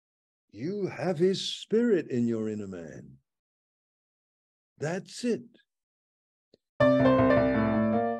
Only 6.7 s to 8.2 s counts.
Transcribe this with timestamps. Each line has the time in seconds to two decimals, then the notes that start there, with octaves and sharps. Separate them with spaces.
6.80 C3 D5
7.00 C2
7.05 C5
7.18 C2
7.30 D5
7.37 C2
7.54 A2
7.74 A2
7.93 A#3